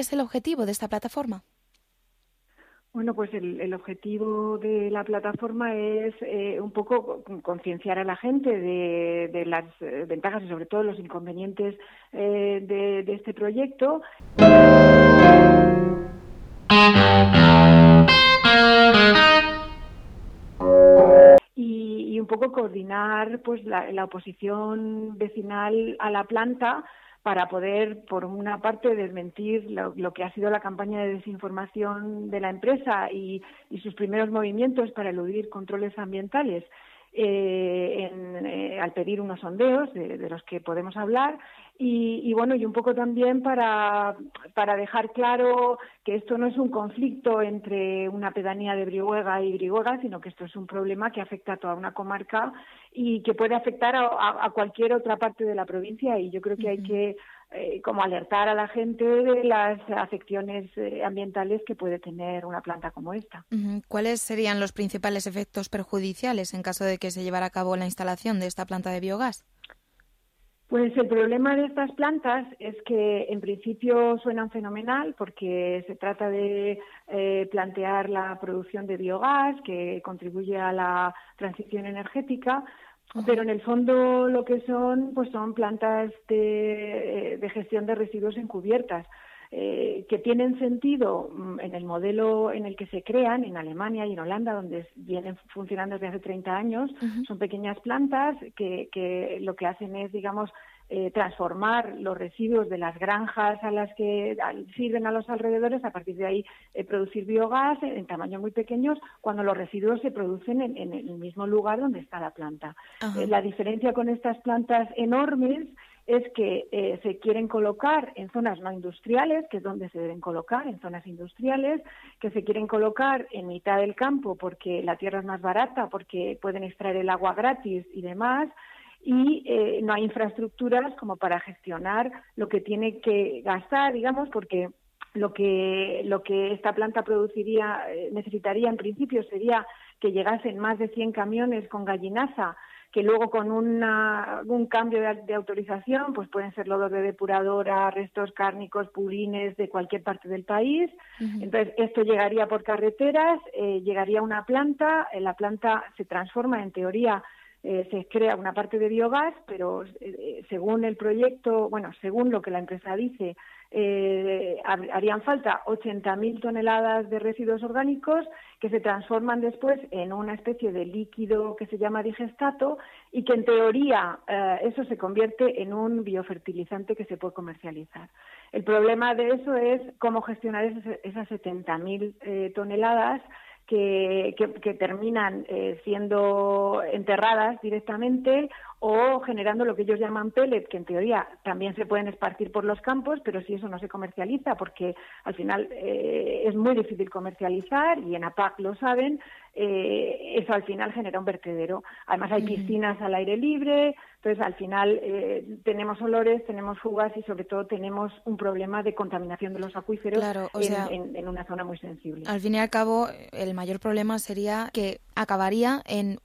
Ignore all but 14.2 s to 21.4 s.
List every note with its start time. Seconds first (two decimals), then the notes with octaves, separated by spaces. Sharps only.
14.39 D#2 D#3 G#3 C5 E5
15.19 F#3 F4
16.71 G#3
16.96 G2
17.34 E2
18.09 C5
18.45 A#3
18.94 G#3
19.15 D#4
20.60 F#2
20.96 A#2 C#3 F3 G3